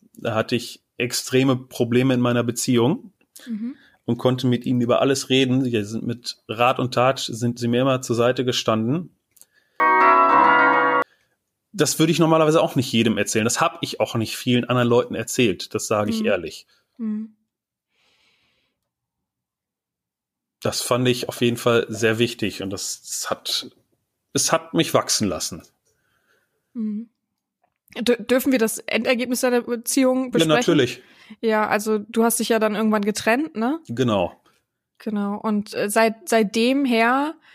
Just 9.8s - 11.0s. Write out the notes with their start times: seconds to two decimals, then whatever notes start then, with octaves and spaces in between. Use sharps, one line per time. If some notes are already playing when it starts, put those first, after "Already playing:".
Already playing: B2 D#4 F#4
10.00 C#4 E4
10.29 C#3 E3 G#3 D#4
10.44 C#4
10.59 D#4
10.73 C#4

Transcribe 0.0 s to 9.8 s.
Da hatte ich extreme Probleme in meiner Beziehung Mhm. und konnte mit ihnen über alles reden. Sie sind mit Rat und Tat sind sie mir immer zur Seite gestanden.